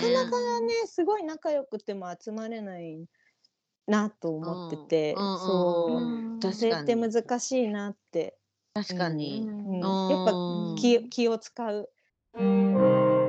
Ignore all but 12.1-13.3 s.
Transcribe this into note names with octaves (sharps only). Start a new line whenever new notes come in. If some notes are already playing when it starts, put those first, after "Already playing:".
G3 A#3
C3 D#3 C5